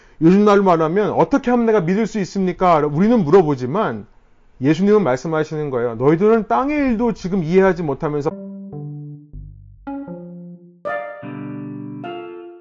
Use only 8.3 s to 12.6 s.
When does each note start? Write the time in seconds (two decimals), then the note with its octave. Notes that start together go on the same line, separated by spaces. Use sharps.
8.31 G3
8.73 D3
9.33 G1
9.87 C#4
10.08 F3
10.85 D5 D#5 F5
11.22 B2 D3 G3
12.04 F4 A4 F5